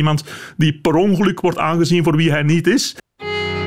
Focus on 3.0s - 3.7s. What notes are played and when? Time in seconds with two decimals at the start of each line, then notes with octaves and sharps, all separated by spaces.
3.22 F#2 D#3 F#3 G#4